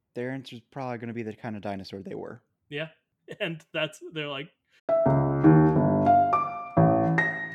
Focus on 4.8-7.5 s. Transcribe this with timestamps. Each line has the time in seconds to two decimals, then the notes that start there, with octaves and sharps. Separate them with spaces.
4.89 E5
5.06 C#2
5.44 D#2
5.75 G1
6.06 F5
6.33 D6
6.77 A1
7.18 A#6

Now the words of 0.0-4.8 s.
their answer is probably going to be the kind of dinosaur they were. Yeah, and that's they're like